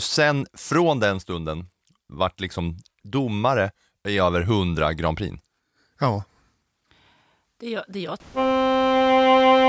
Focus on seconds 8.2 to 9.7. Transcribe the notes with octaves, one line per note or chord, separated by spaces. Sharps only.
C4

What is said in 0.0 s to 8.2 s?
sen, från den stunden, varit liksom domare i över 100 Grand Prix. Ja, Det jag, det jag